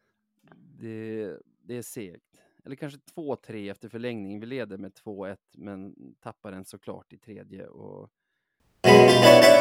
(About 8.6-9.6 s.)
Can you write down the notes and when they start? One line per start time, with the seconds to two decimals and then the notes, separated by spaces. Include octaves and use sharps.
8.84 F#2 B2 G#3 B3 B5
9.08 F4 G4
9.22 B3 D4 E4 B4 C#5 A5
9.42 D4 C#5 E5 F#5 G5 A5